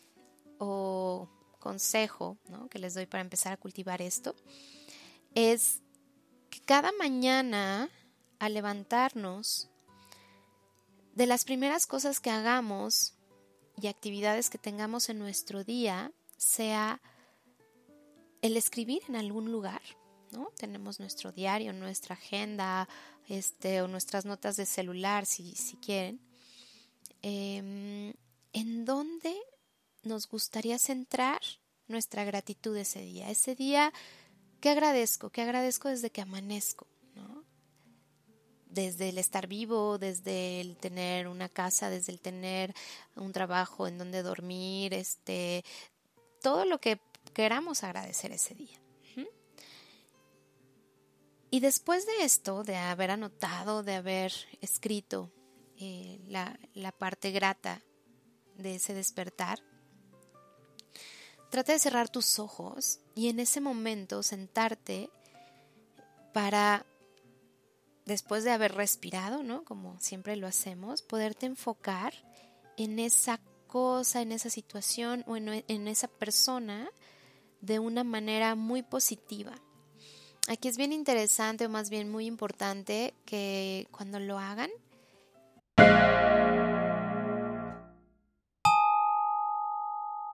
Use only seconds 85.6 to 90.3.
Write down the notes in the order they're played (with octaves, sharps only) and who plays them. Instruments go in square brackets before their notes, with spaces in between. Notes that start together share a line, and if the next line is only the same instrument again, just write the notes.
[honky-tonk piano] A#1 G#3 F5 F#6 C7
[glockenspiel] G#5 A5 D#6